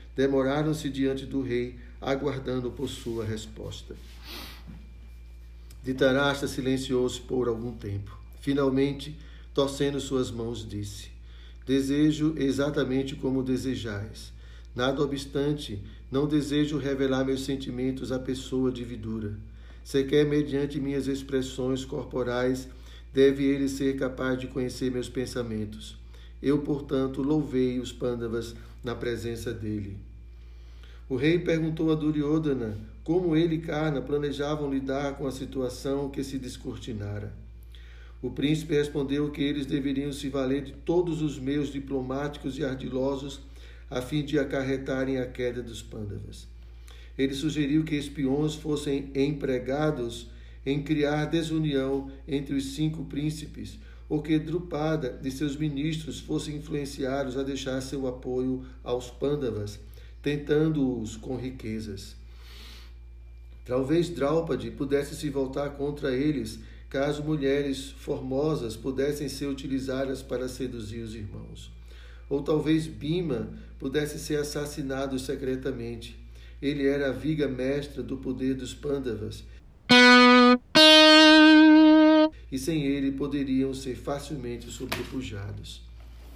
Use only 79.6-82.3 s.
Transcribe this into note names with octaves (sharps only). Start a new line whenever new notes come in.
B3
D#4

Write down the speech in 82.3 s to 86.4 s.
e sem ele poderiam ser facilmente sobrepujados.